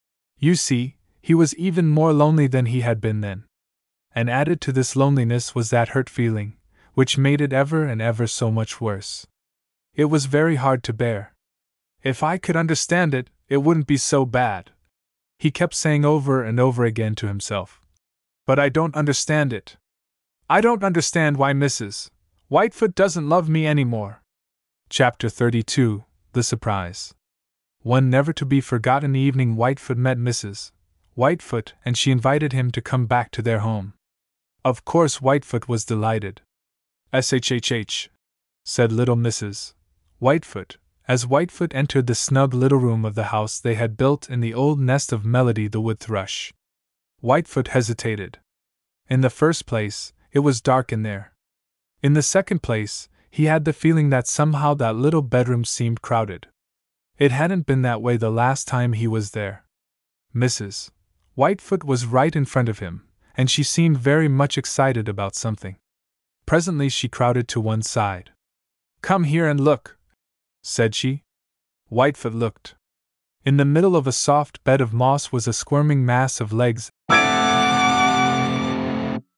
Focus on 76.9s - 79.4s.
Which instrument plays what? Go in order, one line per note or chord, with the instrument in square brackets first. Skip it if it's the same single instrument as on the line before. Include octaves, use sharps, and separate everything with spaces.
[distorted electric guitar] C3 A3 [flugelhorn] F#5 [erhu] D6 [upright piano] E6 G#6 D7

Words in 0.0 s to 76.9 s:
You see, he was even more lonely than he had been then. And added to this loneliness was that hurt feeling, which made it ever and ever so much worse. It was very hard to bear. If I could understand it, it wouldn't be so bad. He kept saying over and over again to himself. But I don't understand it. I don't understand why Mrs. Whitefoot doesn't love me any more. Chapter 32 The Surprise. One never to be forgotten evening, Whitefoot met Mrs. Whitefoot, and she invited him to come back to their home. Of course, Whitefoot was delighted. SHHH, said little Mrs. Whitefoot, as Whitefoot entered the snug little room of the house they had built in the old nest of Melody the wood thrush. Whitefoot hesitated. In the first place, it was dark in there. In the second place, he had the feeling that somehow that little bedroom seemed crowded. It hadn't been that way the last time he was there. Mrs. Whitefoot was right in front of him, and she seemed very much excited about something. Presently she crowded to one side. Come here and look, said she. Whitefoot looked. In the middle of a soft bed of moss was a squirming mass of legs